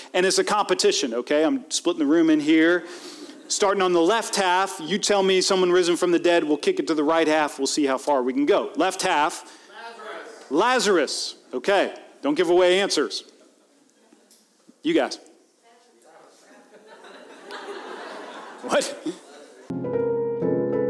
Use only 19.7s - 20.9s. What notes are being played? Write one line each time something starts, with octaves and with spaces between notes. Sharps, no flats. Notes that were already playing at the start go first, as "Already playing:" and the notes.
Already playing: C3 F3 G#3 C#4 F4
B4
A#4
C3 F3 G#3 C#4 F4 A4 B4
A4 B4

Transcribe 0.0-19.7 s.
And it's a competition, okay? I'm splitting the room in here. Starting on the left half, you tell me someone risen from the dead, we'll kick it to the right half, we'll see how far we can go. Left half, Lazarus. Lazarus. Okay, don't give away answers. You guys. what?